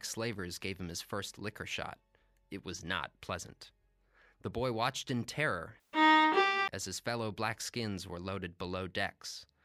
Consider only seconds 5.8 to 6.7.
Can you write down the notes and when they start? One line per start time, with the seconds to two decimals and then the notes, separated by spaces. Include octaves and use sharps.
5.95 D#4
6.34 G4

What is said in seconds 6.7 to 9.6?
as his fellow black skins were loaded below decks.